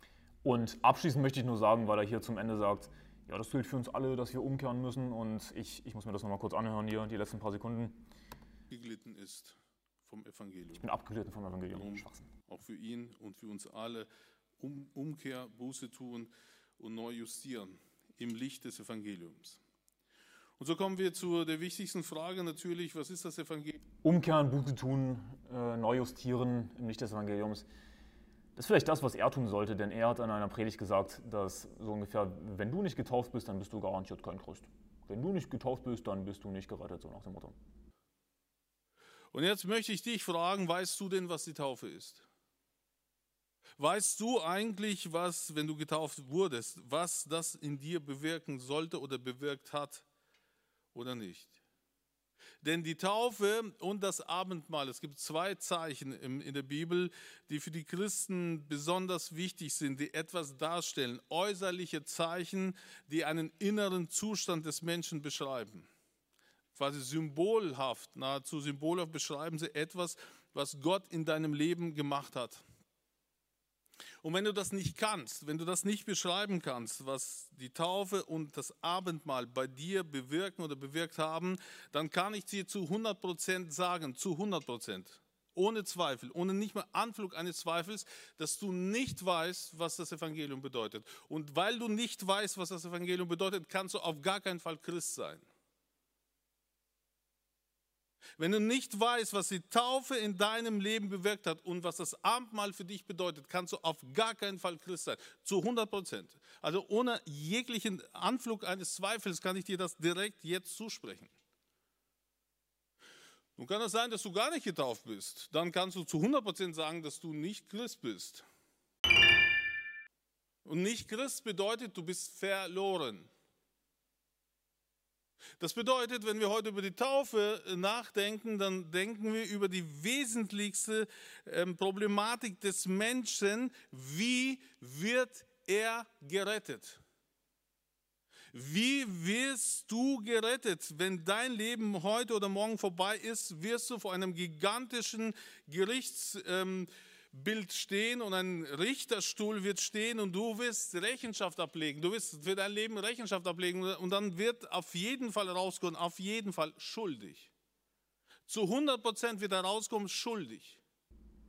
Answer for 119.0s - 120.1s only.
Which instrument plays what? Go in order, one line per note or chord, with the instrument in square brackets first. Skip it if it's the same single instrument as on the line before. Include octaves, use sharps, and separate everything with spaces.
[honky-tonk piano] F#7
D7
F7
A6
D7